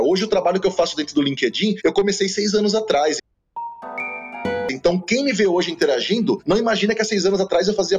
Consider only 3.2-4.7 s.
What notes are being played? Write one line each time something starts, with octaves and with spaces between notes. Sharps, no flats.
A#5
G3 A3 B3
C#7 D7
F5 G#5 A#5
B4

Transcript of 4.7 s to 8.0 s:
Então quem me vê hoje interagindo, não imagina que há seis anos atrás eu fazia